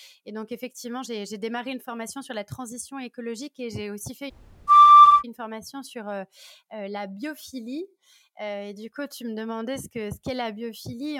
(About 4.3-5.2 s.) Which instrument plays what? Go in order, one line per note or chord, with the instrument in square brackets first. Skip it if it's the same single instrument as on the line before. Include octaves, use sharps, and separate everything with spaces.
[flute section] D6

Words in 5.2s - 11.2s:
une formation sur la biophilie. et du coup, tu me demandais ce que ce qu'est la biophilie.